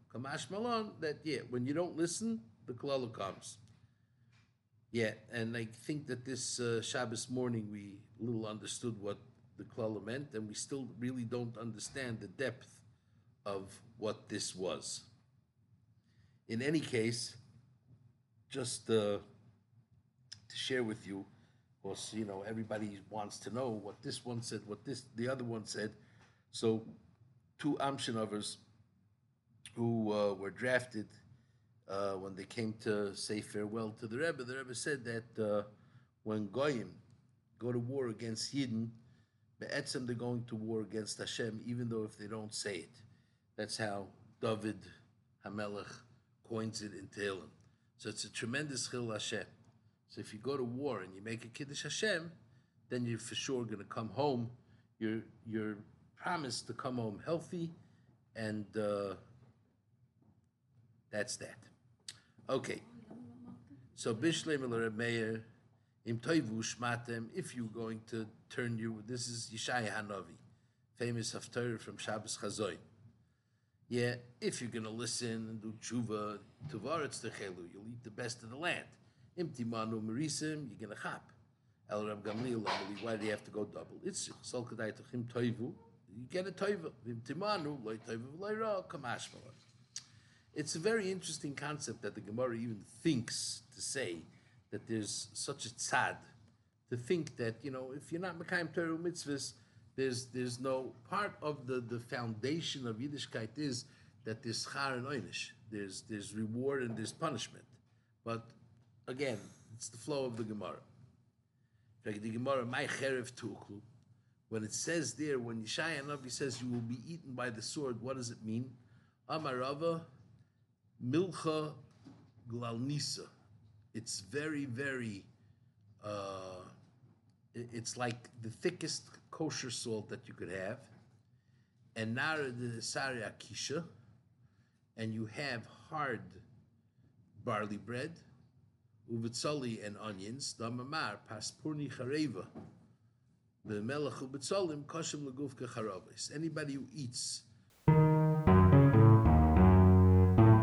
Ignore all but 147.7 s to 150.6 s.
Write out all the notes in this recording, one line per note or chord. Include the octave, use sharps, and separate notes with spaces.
D#3
F#2
C#3
A2
D#2
F#2
A2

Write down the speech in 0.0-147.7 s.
Kamash malon that yeah, when you don't listen, the kolol comes. Yeah, and I think that this uh, Shabbos morning we little understood what the klala meant, and we still really don't understand the depth of what this was. In any case, just uh, to share with you, course, you know, everybody wants to know what this one said, what this the other one said. So, two Amshinovers who uh, were drafted uh, when they came to say farewell to the Rebbe, the Rebbe said that uh, when Goyim go to war against Yidden, Be'etzem they're going to war against Hashem, even though if they don't say it. That's how David Hamelech coins it in Tehillim. So it's a tremendous chil Hashem. So if you go to war and you make a Kiddush Hashem, then you're for sure going to come home. You're, you're promised to come home healthy, and uh, that's that. Okay. So Bishlem Meir, Im Toivu Shmatem, if you're going to turn you, this is Yishai Hanavi, famous Haftarah from Shabbos Chazoin. Yeah, if you're going to listen and do tshuva, tuvaretz techelu, you'll eat the best of the land. Imtimanu marisim, you're going to chap. El Rab Gamliel, why do you have to go double? It's sol kadai tochim toivu, you get a toiva. Imtimanu, loy toivu, loy ra, kamash It's a very interesting concept that the Gemara even thinks to say that there's such a tzad, to think that, you know, if you're not Mekayim Torah mitzvahs, there's there's no part of the, the foundation of Yiddishkeit is that there's schar and oynish. There's there's reward and there's punishment. But again, it's the flow of the Gemara. The Gemara, my cherev tuklu. When it says there, when Yeshaya Navi says you will be eaten by the sword, what does it mean? Amarava milcha glalnisa. It's very, very uh, it's like the thickest kosher salt that you could have, and nara the sari akisha, and you have hard barley bread, uvitzali and onions, damamar paspurni chareva, the melech ubitzalim koshem legufka charabes. Anybody who eats